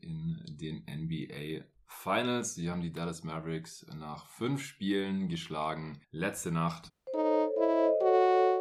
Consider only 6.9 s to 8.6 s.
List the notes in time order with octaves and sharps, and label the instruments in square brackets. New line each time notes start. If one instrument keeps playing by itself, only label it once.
[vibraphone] C5
[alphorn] D#4 [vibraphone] A4 C#5
[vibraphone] A4 C#5
[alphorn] E4 [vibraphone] C5 D#5
[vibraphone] C5 D#5
C5 D#5
[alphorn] F#4 [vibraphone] A4 C#5